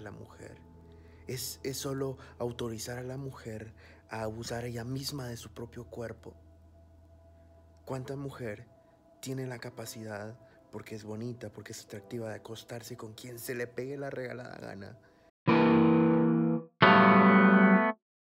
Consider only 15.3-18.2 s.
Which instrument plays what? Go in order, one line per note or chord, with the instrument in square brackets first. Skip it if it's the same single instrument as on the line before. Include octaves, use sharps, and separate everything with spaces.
[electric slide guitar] E3 A#3 B4
[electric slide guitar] F#3 G3 F5 [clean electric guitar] A3 B3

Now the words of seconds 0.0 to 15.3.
la mujer. Es, es solo autorizar a la mujer a abusar ella misma de su propio cuerpo. ¿Cuánta mujer tiene la capacidad, porque es bonita, porque es atractiva, de acostarse con quien se le pegue la regalada gana